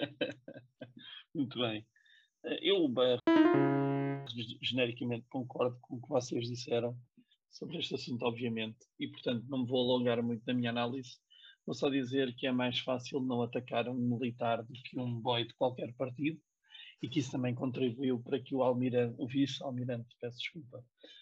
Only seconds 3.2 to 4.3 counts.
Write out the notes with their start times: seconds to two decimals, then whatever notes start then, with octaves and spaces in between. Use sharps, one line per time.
3.27 E4
3.36 D#4
3.45 F4
3.54 C#3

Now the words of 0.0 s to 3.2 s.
Muito bem. Eu,